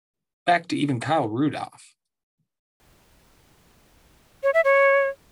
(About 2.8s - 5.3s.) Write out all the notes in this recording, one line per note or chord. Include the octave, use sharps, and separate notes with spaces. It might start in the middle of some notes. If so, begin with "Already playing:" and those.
C#5
E5
C#5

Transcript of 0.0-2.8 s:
back to even Kyle Rudolph.